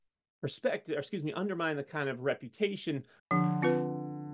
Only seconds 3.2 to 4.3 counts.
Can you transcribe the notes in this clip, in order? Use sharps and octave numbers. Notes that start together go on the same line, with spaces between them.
D3 F3
C4 F4 B4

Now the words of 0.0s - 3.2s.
perspective, or excuse me, undermine the kind of reputation